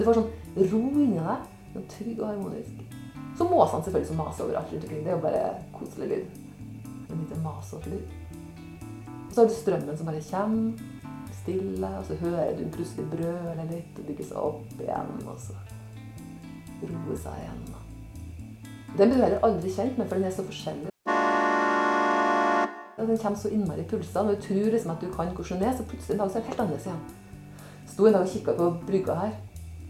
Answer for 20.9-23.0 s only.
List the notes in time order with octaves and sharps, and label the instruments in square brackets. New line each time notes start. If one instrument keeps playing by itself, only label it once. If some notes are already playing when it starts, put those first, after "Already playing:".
[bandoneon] G#3 A#3 D4 F4 F#4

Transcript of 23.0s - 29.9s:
og Den kommer så innmari i pulser. Når du tror liksom at du kan hvordan den er, så plutselig en dag så er det helt annerledes igjen. Sto en dag og kikka på brygga her.